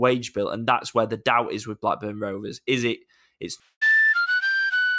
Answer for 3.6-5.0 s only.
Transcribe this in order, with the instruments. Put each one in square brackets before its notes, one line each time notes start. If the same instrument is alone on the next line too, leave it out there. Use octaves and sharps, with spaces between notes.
[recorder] A6
F6
F#6
G6
F#6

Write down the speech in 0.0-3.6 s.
wage bill. And that's where the doubt is with Blackburn Rovers. Is it? It's